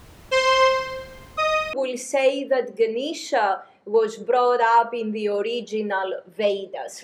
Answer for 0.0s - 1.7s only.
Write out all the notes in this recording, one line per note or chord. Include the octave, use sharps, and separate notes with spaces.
C5 C6
D#5 D#6